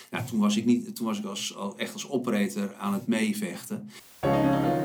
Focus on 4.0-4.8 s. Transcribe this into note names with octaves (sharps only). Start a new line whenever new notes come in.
C#2 C#3 F3 C#5
D#4
C#4
D#4
D#3 F#3 F4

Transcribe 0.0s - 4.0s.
Ja, toen was ik, niet, toen was ik als, echt als operator aan het meevechten